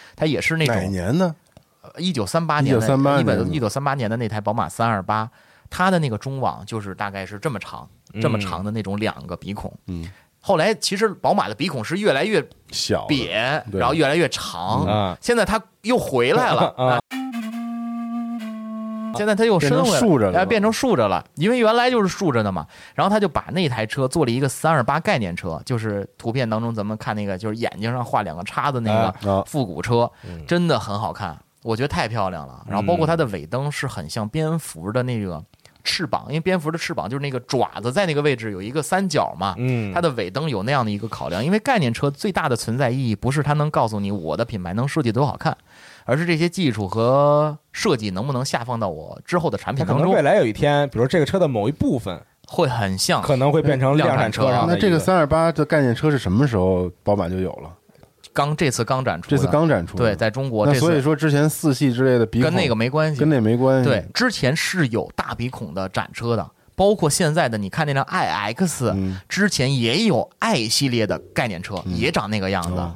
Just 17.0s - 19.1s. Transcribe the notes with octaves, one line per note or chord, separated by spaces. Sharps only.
C4
A#3
A3
A#3
A3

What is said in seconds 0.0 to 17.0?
它也是那种哪年呢？一九三八年的，一九三八年的那台宝马三二八，它的那个中网就是大概是这么长，这么长的那种两个鼻孔。嗯。后来其实宝马的鼻孔是越来越小瘪，然后越来越长啊。现在它又回来了啊！